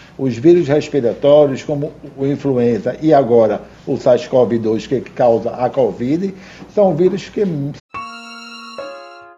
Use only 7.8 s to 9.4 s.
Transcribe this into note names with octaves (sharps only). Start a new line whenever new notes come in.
A#3 C#6 E6 F6 E7
F4 G#4 C#5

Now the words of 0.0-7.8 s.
Os vírus respiratórios, como o influenza e agora o SARS-CoV-2, que causa a Covid, são vírus que